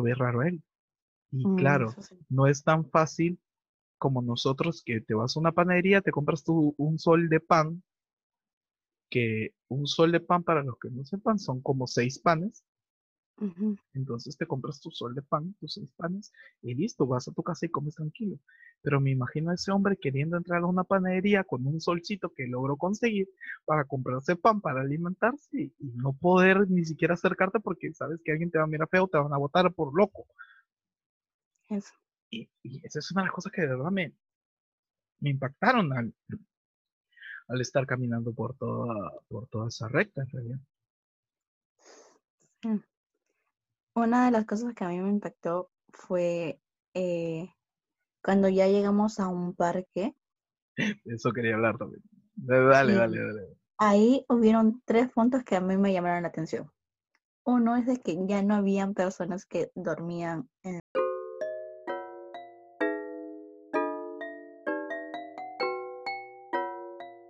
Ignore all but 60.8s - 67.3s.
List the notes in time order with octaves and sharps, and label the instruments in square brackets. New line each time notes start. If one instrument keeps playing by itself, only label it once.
[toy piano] F#4 A4 C5
D#5
F4 A#4 C#5 F#5
F5
D#4 G#4 B4 E5
D4 F4 A4 D#5
E5
D#4 G4 B4 D5
E5
F5
F#5
F#4 B4 G5
G5
F4 A#4 C#5 F#5
F5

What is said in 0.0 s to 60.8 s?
ve raro a él. Y mm, claro, no es tan fácil como nosotros que te vas a una panadería, te compras tú un sol de pan, que un sol de pan, para los que no sepan, son como seis panes, entonces te compras tu sol de pan, tus seis panes, y listo, vas a tu casa y comes tranquilo. Pero me imagino a ese hombre queriendo entrar a una panadería con un solcito que logró conseguir para comprarse pan para alimentarse y, no poder ni siquiera acercarte porque sabes que alguien te va a mirar feo, te van a botar por loco. Eso. Y, esa es una de las cosas que de verdad me, me impactaron al, al estar caminando por toda, por toda esa recta en realidad. Una de las cosas que a mí me impactó fue eh, cuando ya llegamos a un parque. Eso quería hablar también. Dale, dale, dale. Ahí hubieron tres puntos que a mí me llamaron la atención. Uno es de que ya no habían personas que dormían en